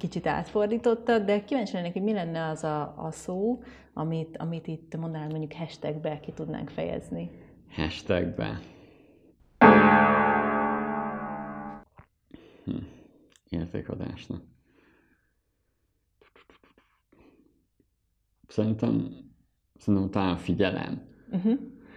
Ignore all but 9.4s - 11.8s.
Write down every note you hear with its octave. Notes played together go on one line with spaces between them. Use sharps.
D2 G#2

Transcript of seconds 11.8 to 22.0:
Hm. Értékadásnak. Szerintem, szerintem talán figyelem. Uh-huh